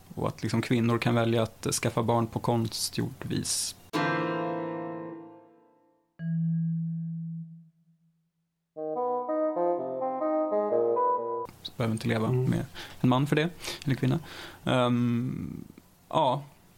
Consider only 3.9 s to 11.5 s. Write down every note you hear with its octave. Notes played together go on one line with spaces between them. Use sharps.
A2 D3 E3 A#3 C4 F4
E3
D#3
B3
D#4
F3
C3
C4
D#4
G#3
A#2
B4
A#2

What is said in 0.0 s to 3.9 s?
Och att liksom, kvinnor kan välja att eh, skaffa barn på konstgjort vis.